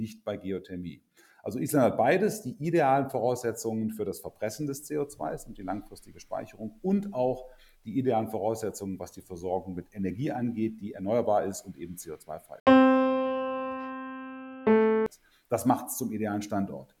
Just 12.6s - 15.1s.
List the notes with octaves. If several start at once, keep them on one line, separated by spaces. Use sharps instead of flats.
C4
A3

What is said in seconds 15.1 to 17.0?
ist. Das macht es zum idealen Standort.